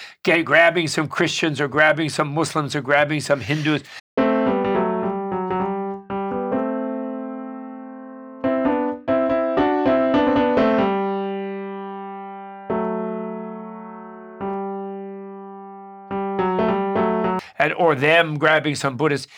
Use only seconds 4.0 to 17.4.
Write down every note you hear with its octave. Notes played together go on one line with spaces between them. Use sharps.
A3 C4
G3 B3
G3
F#3 A3
G3
F#3
F#3
G3
G3
G3 B3
A3 C4
C4 E4
B3 D4
C4 E4
C4 E4
D4 F#4
C4 E4
B3 D4
C4
B3 D4
A3 C4
G3
F#3 A3
G3
G3
F#3
A3
G3
F#3 A3
F#3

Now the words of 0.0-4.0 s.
get, grabbing some Christians or grabbing some Muslims or grabbing some Hindus